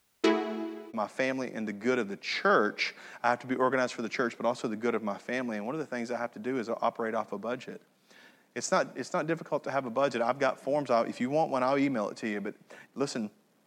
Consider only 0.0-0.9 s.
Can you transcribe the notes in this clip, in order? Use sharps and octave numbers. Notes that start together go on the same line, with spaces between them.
A3 E4 F#4 G#4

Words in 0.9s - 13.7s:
my family and the good of the church. I have to be organized for the church, but also the good of my family. And one of the things I have to do is operate off a budget. It's not, it's not difficult to have a budget. I've got forms. I'll, if you want one, I'll email it to you. But listen,